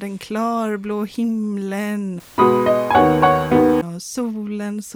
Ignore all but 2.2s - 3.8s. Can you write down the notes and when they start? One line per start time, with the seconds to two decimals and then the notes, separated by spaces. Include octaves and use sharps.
2.38 B2 G#3 B3 B5 D#6
2.66 D#5
2.90 G#5
2.94 D#2 D#3 B3 C#5 F#5
3.22 C#5 F#5
3.51 D#2 D#3 B3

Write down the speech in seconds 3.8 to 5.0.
och solens